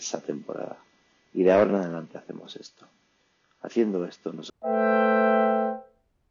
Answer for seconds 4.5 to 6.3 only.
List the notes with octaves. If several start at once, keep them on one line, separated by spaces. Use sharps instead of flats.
A3 B4 C5 E5 G5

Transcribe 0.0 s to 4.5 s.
esta temporada. Y de ahora en adelante hacemos esto. Haciendo esto nos